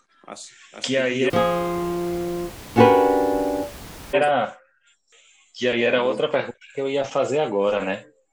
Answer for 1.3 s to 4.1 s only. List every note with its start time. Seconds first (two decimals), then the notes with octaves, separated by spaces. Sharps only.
1.33 F3 G#4
2.76 C#4 D4 F#4 G4 A#4 B4